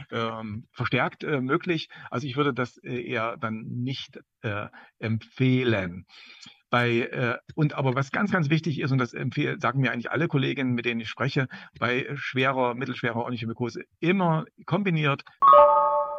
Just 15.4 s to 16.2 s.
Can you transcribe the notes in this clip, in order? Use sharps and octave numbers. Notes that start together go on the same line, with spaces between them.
C#6
D#6
D5
A5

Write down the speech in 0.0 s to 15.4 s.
ähm, verstärkt äh, möglich. Also ich würde das äh, eher dann nicht äh, empfehlen bei äh, und aber was ganz ganz wichtig ist und das empfehle, sagen mir eigentlich alle Kolleginnen, mit denen ich spreche, bei schwerer, mittelschwerer Onychomykose immer kombiniert